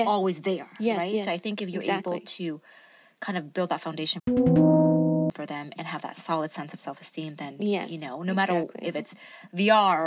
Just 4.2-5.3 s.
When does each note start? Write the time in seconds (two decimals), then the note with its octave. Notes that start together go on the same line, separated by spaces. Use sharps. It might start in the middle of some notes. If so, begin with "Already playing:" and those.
4.27 B3
4.37 C4
4.46 E3
4.56 D#4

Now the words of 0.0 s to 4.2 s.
Yeah. always there, Yes, right? So I think if you're exactly. able to kind of build that foundation